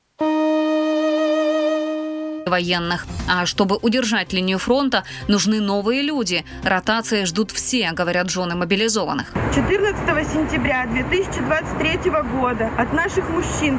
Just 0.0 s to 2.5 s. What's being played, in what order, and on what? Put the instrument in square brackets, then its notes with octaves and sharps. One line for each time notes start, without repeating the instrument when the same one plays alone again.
[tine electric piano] D#4 [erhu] D#5